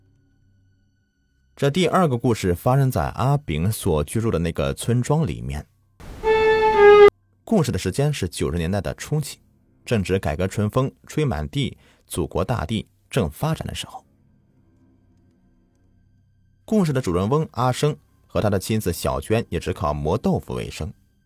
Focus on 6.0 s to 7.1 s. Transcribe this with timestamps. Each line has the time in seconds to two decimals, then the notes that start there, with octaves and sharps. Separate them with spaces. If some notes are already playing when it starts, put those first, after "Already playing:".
6.25 A4
6.77 G#4